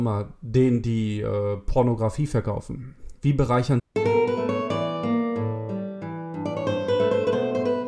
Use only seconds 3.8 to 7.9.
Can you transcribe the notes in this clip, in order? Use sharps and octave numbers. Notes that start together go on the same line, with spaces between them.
A4
B2 A#4
B4
A3
C#5
E3 D5
A#3
A2
G3
E3
G2
D5
C#5
G2 C5
B4
A3
C5
B4
B2 C5
C5
B4